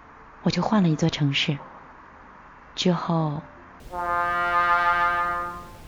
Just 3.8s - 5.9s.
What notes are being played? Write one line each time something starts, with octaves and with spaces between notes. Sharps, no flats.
F3